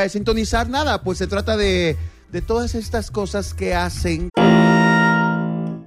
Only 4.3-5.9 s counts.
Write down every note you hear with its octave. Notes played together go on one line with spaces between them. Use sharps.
A1 F4 G4 A#4 A5 A#5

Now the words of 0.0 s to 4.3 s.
de sintonizar, nada, pues se trata de, de todas estas cosas que hacen